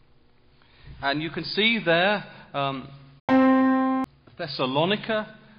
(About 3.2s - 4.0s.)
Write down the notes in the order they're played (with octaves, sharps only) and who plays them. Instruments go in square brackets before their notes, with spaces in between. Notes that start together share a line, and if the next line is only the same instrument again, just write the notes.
[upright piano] C4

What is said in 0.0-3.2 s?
And you can see there um,